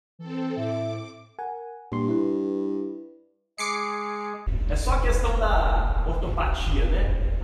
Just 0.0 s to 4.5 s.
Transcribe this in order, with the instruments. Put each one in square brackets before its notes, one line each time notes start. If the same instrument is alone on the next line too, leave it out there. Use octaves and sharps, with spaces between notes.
[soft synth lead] E3 [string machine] C4 A4
[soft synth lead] A2 [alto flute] E5 [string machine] D6
[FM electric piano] A#4 F#5 G#5
[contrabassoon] G2 [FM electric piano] A#2 C6
[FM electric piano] E4 B4
[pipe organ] G#3 G#4 [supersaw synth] D6 C7 C#7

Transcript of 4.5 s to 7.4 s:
é só a questão da ortopatia, né?